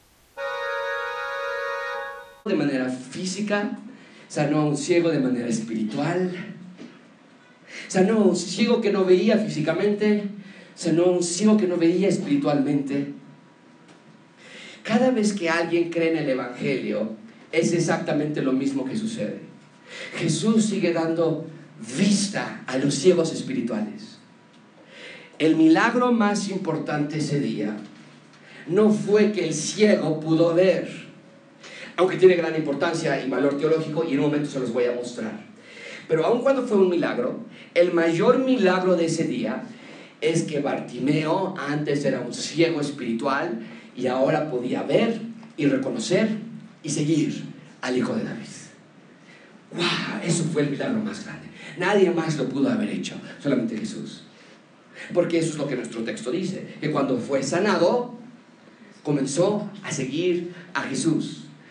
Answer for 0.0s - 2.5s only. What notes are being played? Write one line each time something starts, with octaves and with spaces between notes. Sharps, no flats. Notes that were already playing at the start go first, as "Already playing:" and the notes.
A#4 B4 C#5 G#5 A#5 D#6